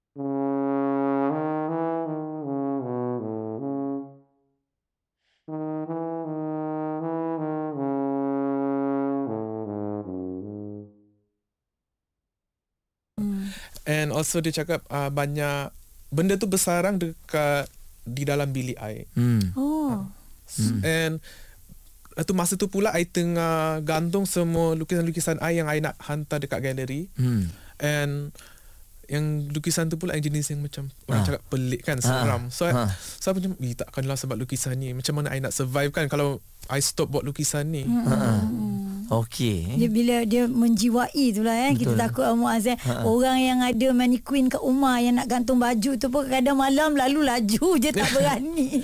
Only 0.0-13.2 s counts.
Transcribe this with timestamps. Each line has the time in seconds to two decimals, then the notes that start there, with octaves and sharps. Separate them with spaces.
0.17 C#3
1.30 D#3
1.69 E3
2.06 D#3
2.44 C#3
2.82 B2
3.20 A2
3.59 C#3
5.48 D#3
5.86 E3
6.25 D#3
7.00 E3
7.38 D#3
7.76 C#3
9.27 A2
9.65 G#2
10.04 F#2
10.42 G#2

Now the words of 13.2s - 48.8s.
Ha. And also dia cakap uh, banyak benda tu bersarang dekat di dalam bilik I. Hmm. Oh. Hmm. And Lepas tu masa tu pula I tengah gantung semua lukisan-lukisan I yang I nak hantar dekat galeri. Hmm. And yang lukisan tu pula yang jenis yang macam orang Ha. cakap pelik kan, Ha. seram. So, Ha. I, so I macam, "Ih, takkanlah sebab lukisan ni. Macam mana I nak survive kan kalau I stop buat lukisan ni. Ha. Okey. Dia bila dia menjiwai tu lah eh. Kita takut Muaz eh. Ha-ha. Orang yang ada mannequin kat rumah yang nak gantung baju tu pun kadang malam lalu laju je tak berani.